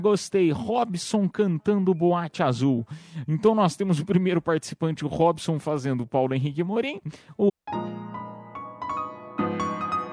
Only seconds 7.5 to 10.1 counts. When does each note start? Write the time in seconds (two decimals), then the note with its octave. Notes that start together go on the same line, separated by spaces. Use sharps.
7.67 G#5
7.72 A#2 F3 G#3 A#5
8.14 B5
8.55 C#6
8.82 B5
8.89 C#6
8.97 D#6
9.38 G#2 F3 B3 D#6
9.60 C#6
9.81 D#6
9.92 D#6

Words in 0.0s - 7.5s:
gostei. Robson cantando Boate Azul. Então nós temos o primeiro participante, o Robson, fazendo Paulo Henrique Morim. O